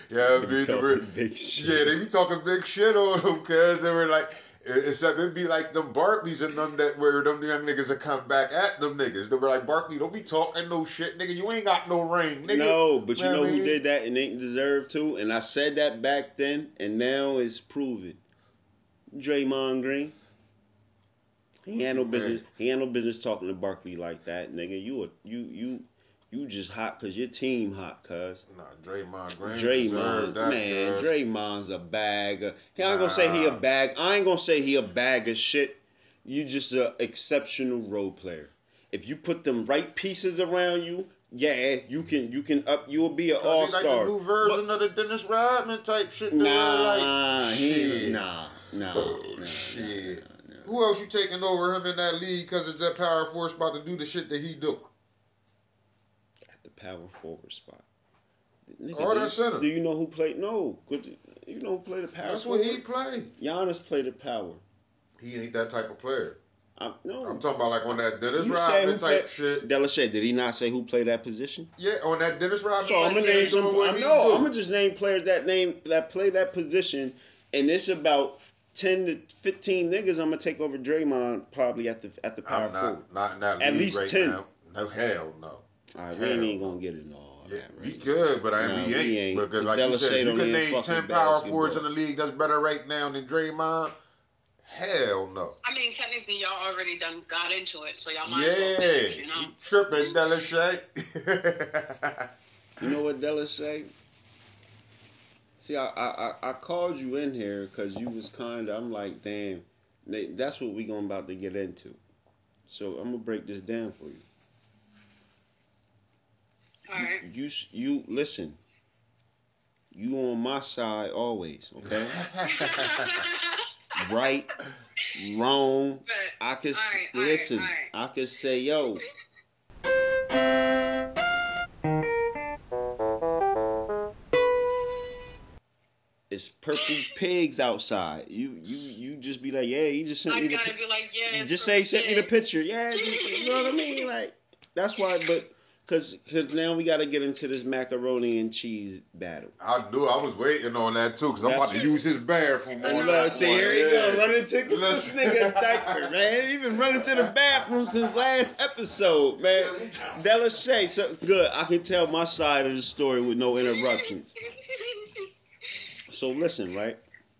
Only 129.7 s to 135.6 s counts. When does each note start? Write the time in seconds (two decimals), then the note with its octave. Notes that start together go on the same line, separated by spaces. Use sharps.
129.84 C5
130.29 C4 E5
131.16 F5
131.84 D#3
132.03 A#4
132.35 D4
132.71 B2
132.99 A2
133.22 E3
133.41 G4
133.55 A2
133.89 G#3
134.33 B4